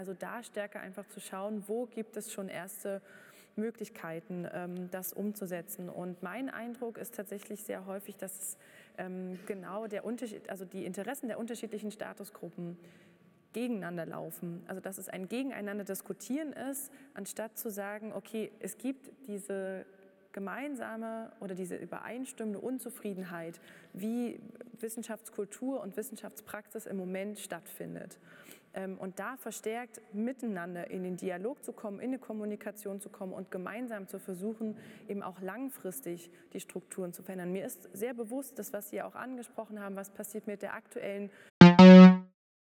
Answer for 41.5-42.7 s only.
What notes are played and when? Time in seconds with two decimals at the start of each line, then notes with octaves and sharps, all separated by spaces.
41.61 F3
41.79 F#3